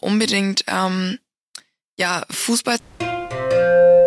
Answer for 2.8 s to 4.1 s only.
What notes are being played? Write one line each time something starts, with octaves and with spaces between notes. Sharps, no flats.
F4
C3
F3